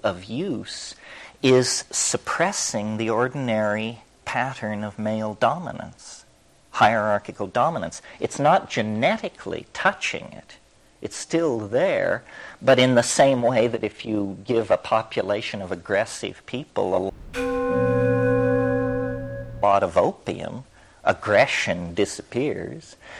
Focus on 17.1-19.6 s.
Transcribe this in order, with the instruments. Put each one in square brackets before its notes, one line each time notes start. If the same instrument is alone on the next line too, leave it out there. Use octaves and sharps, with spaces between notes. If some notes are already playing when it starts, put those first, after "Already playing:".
[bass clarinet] C4 [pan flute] B4
[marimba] A#2 F#3 B3 [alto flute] C#5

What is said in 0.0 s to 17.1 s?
of use is suppressing the ordinary pattern of male dominance, hierarchical dominance. It's not genetically touching it it's still there, but in the same way that if you give a population of aggressive people a